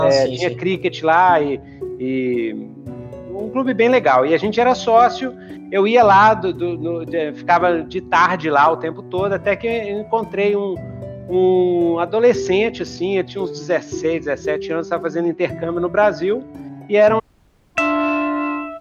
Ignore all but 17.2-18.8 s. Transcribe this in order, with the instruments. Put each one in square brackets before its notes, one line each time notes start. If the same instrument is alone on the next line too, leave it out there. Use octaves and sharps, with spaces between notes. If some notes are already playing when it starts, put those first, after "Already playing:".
[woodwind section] D4 [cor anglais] F4 [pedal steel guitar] E5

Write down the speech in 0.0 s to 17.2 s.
é, sim, tinha sim. cricket lá e, e, um clube bem legal. E a gente era sócio, eu ia lá, do, do, do de, ficava de tarde lá o tempo todo, até que eu encontrei um, um adolescente, assim, eu tinha uns 16, 17 anos, estava fazendo intercâmbio no Brasil, e era um